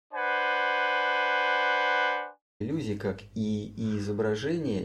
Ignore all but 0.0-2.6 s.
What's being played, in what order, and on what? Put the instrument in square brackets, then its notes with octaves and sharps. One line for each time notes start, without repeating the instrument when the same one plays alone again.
[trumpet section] D4 B4 C5 F#5 G#5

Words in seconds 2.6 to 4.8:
иллюзия, как и, и изображение,